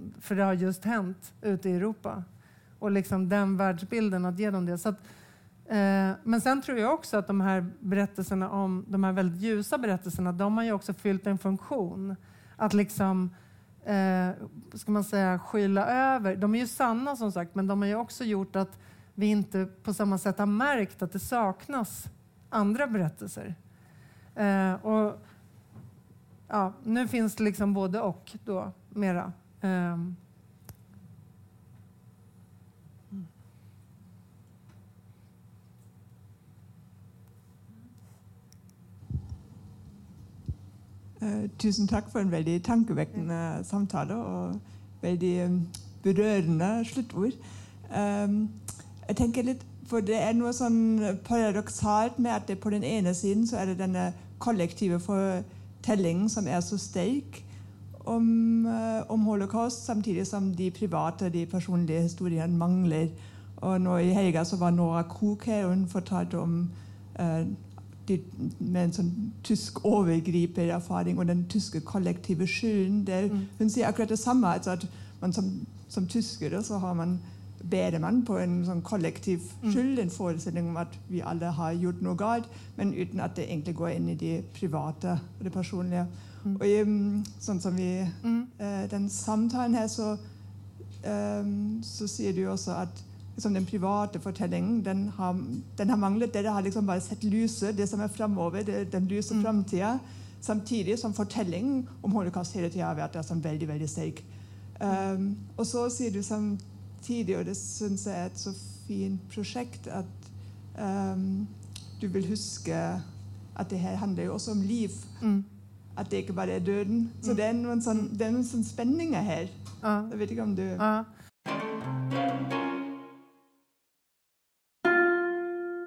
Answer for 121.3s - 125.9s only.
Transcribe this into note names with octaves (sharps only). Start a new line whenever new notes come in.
D#3 G#3 C#4 E4 D5 C6
A3
G#2 C3
C#4 B4 C5 F5
C2
C#4 F4 A#4 C#5 G#5 C6
F4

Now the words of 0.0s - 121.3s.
för det har just hänt ute i Europa. Och liksom den världsbilden, att ge dem det. Så att, eh, men sen tror jag också att de här berättelserna om de här väldigt ljusa berättelserna, de har ju också fyllt en funktion. Att liksom eh, ska man säga, skyla över. De är ju sanna som sagt, men de har ju också gjort att vi inte på samma sätt har märkt att det saknas andra berättelser. Eh, och ja, Nu finns det liksom både och då, mera. Um. Uh, tusen takk for en veldig tankevekkende samtale og veldig berörande berørende sluttord. Um, jeg tenker litt, for Det er noe sånn paradoksalt med at det på den ene siden så er det denne kollektive fortellingen som er så sterk om, uh, om holocaust, samtidig som de private, de personlige historiene mangler. Og nå I helga så var Nora Krok her, og hun fortalte om uh, med en sånn tysk overgripererfaring og den tyske kollektive skylden. Mm. Hun sier akkurat det samme. Altså at man som, som tysker så har man bærer man på en sånn kollektiv mm. skyld, en forestilling om at vi alle har gjort noe galt, men uten at det egentlig går inn i det private og det personlige. Mm. Og um, sånn som vi, mm. uh, Den samtalen her, så, um, så sier du også at liksom den private fortellingen den har, den har manglet. Dere har liksom bare sett lyset, det som er framover, den lyse mm. framtida. Samtidig som fortellingen om holocaust hele tida har vært sånn veldig veldig sterk. Um, og så sier du samtidig, og det syns jeg er et så fint prosjekt, at um, du vil huske at det her handler jo også om liv. Mm. At det ikke bare er døden. Så mm. det er noen, sånn, det er noen sånn spenninger her. Ja. Jeg vet ikke om du ja.